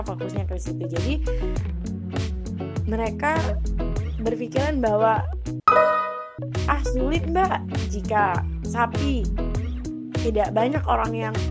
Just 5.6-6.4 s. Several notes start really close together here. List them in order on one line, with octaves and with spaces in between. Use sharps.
D#6 B4 D#5